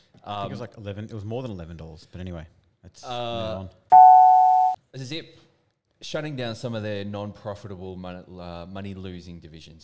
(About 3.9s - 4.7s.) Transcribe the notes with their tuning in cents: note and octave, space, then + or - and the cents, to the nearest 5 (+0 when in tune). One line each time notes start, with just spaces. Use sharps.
F#5 +0 A5 +0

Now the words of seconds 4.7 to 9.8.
Zip shutting down some of their non-profitable money, uh, money losing divisions.